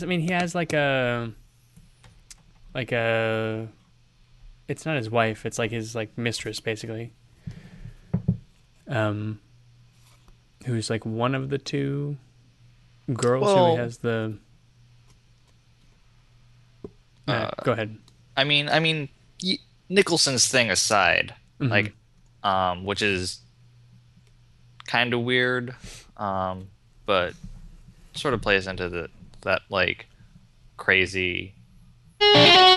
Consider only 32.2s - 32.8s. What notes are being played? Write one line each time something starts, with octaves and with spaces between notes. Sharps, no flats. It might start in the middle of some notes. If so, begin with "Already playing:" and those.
Already playing: G#4
D4
F4
F#4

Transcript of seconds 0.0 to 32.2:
I mean, he has like a, like a. It's not his wife. It's like his like mistress, basically. Um. Who's like one of the two girls who Well- he has the. Uh, Uh, go ahead. I mean, I mean, Nicholson's thing aside, Mhm. like, um, which is kind of weird, um, but sort of plays into the that like crazy.